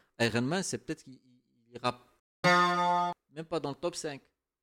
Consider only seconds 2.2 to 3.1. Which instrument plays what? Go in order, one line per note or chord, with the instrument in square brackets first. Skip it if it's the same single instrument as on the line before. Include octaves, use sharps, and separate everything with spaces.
[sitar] F3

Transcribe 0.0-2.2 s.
Iron Man, c'est peut-être qu'il il- il ira